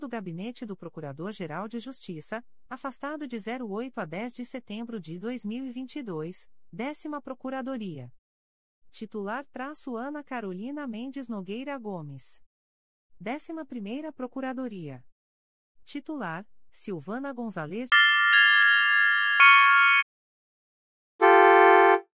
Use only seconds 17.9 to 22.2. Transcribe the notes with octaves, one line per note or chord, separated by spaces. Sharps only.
D6 F6 A6 A#6 C7 G7
G#6 F7
G7
C#6 F6 C#7 D#7 G7
F4 G4 A4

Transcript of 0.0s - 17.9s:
do Gabinete do Procurador-Geral de Justiça, afastado de 08 a 10 de setembro de 2022, décima Procuradoria. Titular: traço Ana Carolina Mendes Nogueira Gomes. Décima primeira Procuradoria. Titular: Silvana Gonzalez